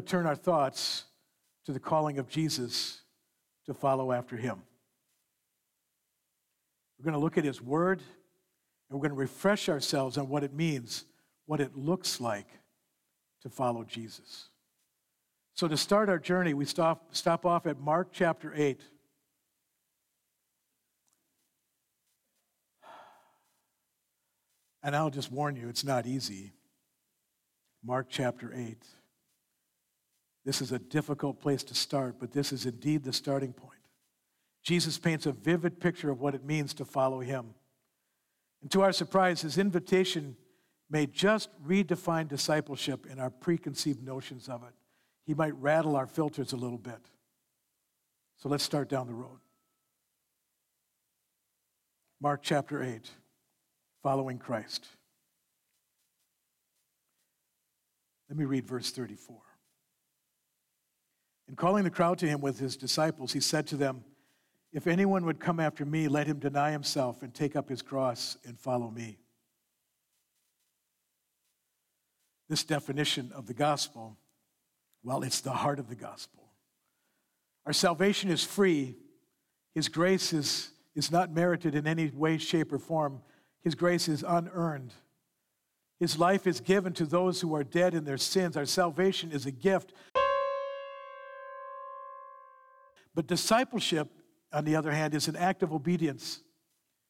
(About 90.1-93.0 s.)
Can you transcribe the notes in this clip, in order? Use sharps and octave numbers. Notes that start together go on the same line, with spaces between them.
C5 C#5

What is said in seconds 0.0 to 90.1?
turn our thoughts to the calling of Jesus to follow after him. We're going to look at his word and we're going to refresh ourselves on what it means, what it looks like to follow Jesus. So, to start our journey, we stop, stop off at Mark chapter 8. And I'll just warn you, it's not easy. Mark chapter 8. This is a difficult place to start, but this is indeed the starting point. Jesus paints a vivid picture of what it means to follow him. And to our surprise, his invitation may just redefine discipleship in our preconceived notions of it. He might rattle our filters a little bit. So let's start down the road. Mark chapter 8 following Christ. Let me read verse 34. And calling the crowd to him with his disciples, he said to them, If anyone would come after me, let him deny himself and take up his cross and follow me. This definition of the gospel, well, it's the heart of the gospel. Our salvation is free. His grace is, is not merited in any way, shape, or form. His grace is unearned. His life is given to those who are dead in their sins. Our salvation is a gift.